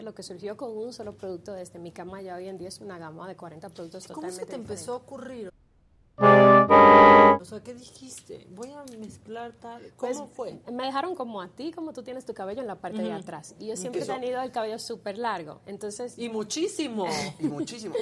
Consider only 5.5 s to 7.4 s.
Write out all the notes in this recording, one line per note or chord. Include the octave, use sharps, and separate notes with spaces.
C3 G#3 D5
G2 G#3 C#4 A#4 D#5 B5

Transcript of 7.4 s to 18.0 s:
O sea, ¿qué dijiste? Voy a mezclar tal. ¿Cómo Pues, fue? Me dejaron como a ti, como tú tienes tu cabello en la parte de Ujú. atrás. Y yo siempre Eso- he tenido el cabello súper largo. Entonces, Y muchísimo. Y muchísimo.